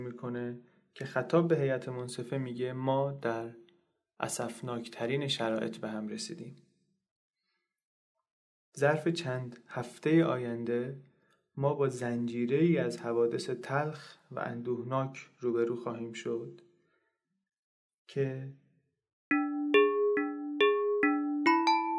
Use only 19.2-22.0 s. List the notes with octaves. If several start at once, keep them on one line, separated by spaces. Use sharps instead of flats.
D4
G#4
D4
G#4
D4
E4 B5
A5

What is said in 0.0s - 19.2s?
می‌کنه که خطاب به هیئت منصفه میگه ما در اسفناکترین شرایط به هم رسیدیم. ظرف چند هفته آینده ما با زنجیره ای از حوادث تلخ و اندوهناک روبرو خواهیم شد که